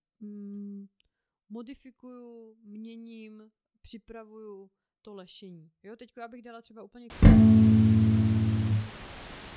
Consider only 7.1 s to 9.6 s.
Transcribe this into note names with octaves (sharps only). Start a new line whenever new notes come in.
F#2 A2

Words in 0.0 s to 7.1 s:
mm, modifikuju, měním, připravuju to lešení. Jo, teďko já bych dala třeba úplně